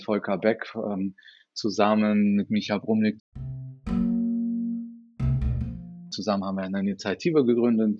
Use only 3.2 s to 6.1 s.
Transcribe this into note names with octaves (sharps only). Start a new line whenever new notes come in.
C3
F#3 A#3
D2 C3
D2 B2
F3